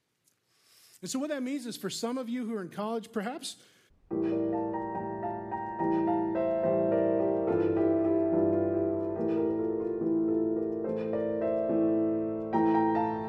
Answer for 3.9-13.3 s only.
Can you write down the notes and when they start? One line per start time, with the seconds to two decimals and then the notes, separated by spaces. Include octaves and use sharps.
4.11 A2 E3 G3 G4 A#4
4.32 A#4 D5
4.52 F5 A5
4.73 G5 A#5
4.95 A2 E3 G3 G5 A#5
5.23 F5 A5
5.51 G5 A#5
5.79 A2 E3 G3 G5 A#5
6.07 F5 A5
6.35 C5 E5
6.63 A2 E3 G3 C5 E5
6.91 A#4 D5
7.20 G4 A#4
7.47 G2 E3 G3 F4 A4
7.76 E4 G4
8.04 E4 G4
8.32 G2 E3 G3 F4
8.53 F4
8.74 E4 G4
9.16 A2 E3 A3 G4 A#4
9.37 G4 A#4
9.49 A#4
9.59 F4 A4
9.80 F4
10.01 A2 E3 A3 E4 G4
10.28 F4 A4
10.56 G4 A#4
10.84 A2 E3 A3 A4 C5
11.13 A#4 D5
11.41 C5 E5
11.69 A2 E3 A3
12.53 A2 E3 A3 G5 A#5
12.74 G5 A#5
12.95 F5 A5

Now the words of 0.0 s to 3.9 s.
And so, what that means is for some of you who are in college, perhaps,